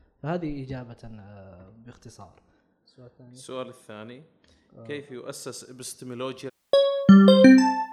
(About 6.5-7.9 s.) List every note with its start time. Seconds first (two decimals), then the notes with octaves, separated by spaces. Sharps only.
6.73 C#5
7.09 G3
7.28 C5
7.44 C4
7.58 A5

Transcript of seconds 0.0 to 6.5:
فهذه إجابة آه، باختصار. السؤال الثاني السؤال الثاني كيف يؤسس ابستمولوجيا